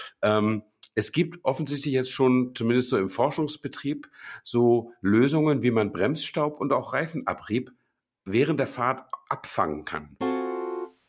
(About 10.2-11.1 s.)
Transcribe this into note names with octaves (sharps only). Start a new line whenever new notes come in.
C4 F4 F#4 A4 G#5 A5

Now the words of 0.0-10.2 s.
Ähm, es gibt offensichtlich jetzt schon, zumindest so im Forschungsbetrieb, so Lösungen, wie man Bremsstaub und auch Reifenabrieb während der Fahrt abfangen kann.